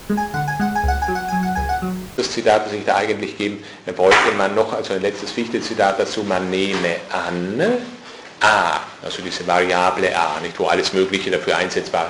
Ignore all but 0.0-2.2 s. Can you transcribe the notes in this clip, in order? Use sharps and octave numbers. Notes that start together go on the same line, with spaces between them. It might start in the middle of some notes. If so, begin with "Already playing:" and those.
G#3
G#5
D3 F#5
G#5
G#3 F#5
G#5
C#2 F#5
G#5
F#3
F#5
F#3 G#5
F#5
C#2 G#5
F#5
F#3